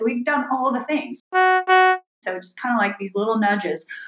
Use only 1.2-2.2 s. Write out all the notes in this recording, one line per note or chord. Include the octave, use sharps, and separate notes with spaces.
F#4
F#4